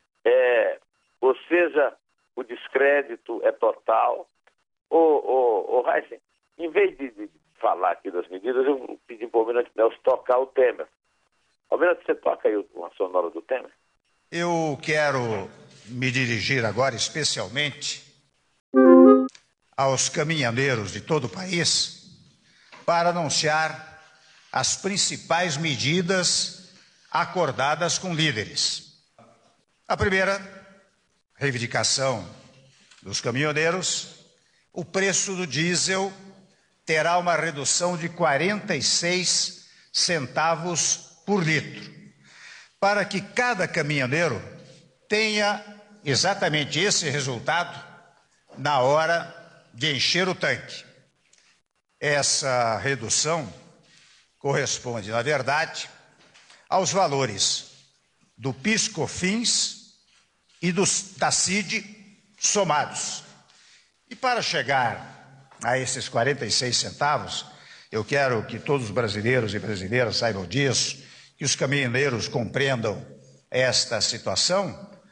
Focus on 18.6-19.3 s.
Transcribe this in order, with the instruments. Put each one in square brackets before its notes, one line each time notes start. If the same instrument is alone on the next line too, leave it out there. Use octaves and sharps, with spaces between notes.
[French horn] C4 [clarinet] G4
[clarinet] F4
F4
G#4